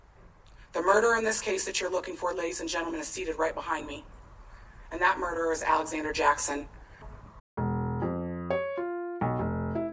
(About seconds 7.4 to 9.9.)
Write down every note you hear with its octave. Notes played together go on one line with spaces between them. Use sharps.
E1
F2
C#5
F4
B1
F1
E4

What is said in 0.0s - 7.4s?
The murderer in this case that you're looking for, ladies and gentlemen, is seated right behind me. And that murderer is Alexander Jackson.